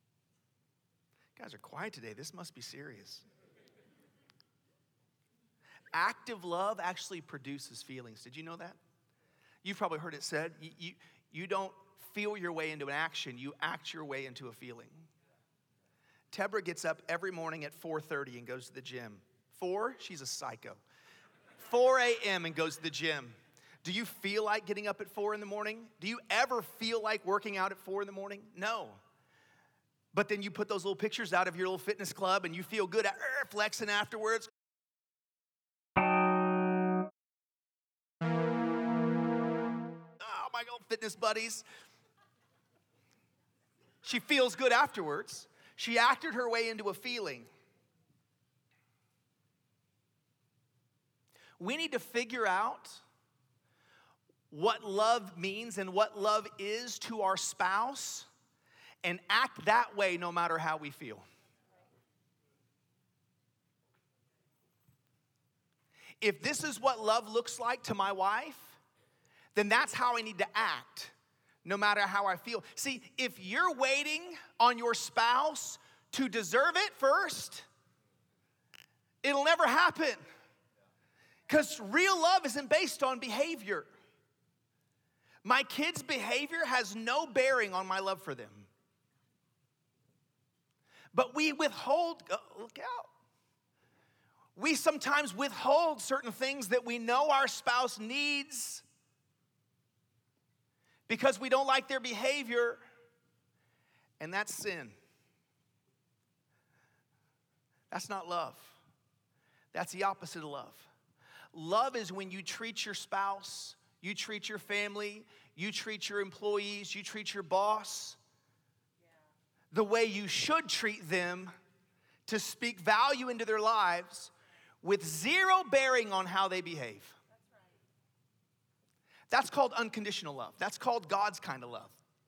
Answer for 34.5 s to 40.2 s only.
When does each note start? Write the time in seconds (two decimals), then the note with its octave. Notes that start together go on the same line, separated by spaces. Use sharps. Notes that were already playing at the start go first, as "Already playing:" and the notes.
35.97 F#3 D#4 G5 A5
38.21 E3 A#3